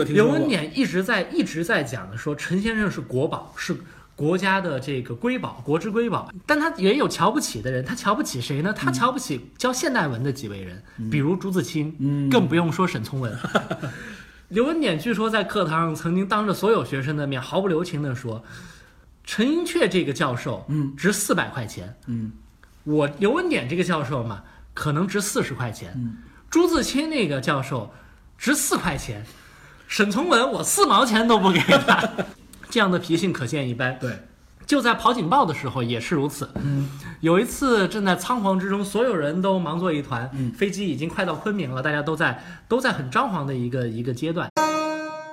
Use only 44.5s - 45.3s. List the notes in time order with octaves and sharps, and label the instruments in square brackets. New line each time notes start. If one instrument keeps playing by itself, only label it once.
[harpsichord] D#4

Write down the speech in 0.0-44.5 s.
刘文典一直在一直在讲说陈先生是国宝，是国家的这个瑰宝，国之瑰宝。但他也有瞧不起的人，他瞧不起谁呢？他瞧不起教现代文的几位人，比如朱自清，嗯更不用说沈从文。刘文典据说在课堂上曾经当着所有学生的面毫不留情地说：“陈寅恪这个教授，嗯。值四百块钱，嗯。我刘文典这个教授嘛，可能值四十块钱。嗯。朱自清那个教授值四块钱，沈从文我四毛钱都不给他，这样的脾性可见一斑。对，就在跑警报的时候也是如此。嗯有一次正在仓皇之中，所有人都忙作一团，嗯飞机已经快到昆明了，大家都在都在很张狂的一个一个阶段。